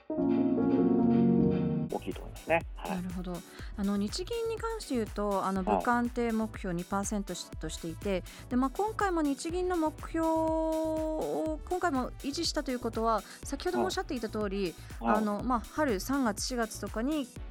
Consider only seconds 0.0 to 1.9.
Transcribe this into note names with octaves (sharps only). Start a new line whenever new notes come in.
D#4
A#2 F3 C#4 F4
C4 D#4
A#2 F3 A#3 C#4
C4
F#3 A#3
F#2 C#3 F3 F#3 A#3
F2 D#3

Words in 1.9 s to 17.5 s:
が大きいと思いますね。はい。なるほど。あの日銀に関して言うとあの物価安定目標2%としていて、でまあ、今回も日銀の目標を今回も維持したということは先ほどもおっしゃっていた通り、はい。あのまあ、春3月4月とかに